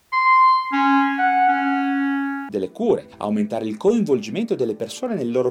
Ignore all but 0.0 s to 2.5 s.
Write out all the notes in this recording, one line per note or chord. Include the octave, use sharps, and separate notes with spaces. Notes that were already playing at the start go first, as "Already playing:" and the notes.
C6
C#4
F#5
C#4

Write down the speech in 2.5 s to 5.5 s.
delle cure, aumentare il coinvolgimento delle persone nel loro